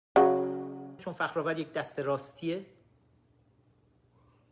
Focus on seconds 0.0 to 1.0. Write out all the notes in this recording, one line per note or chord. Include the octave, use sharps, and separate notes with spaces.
C#3 F#3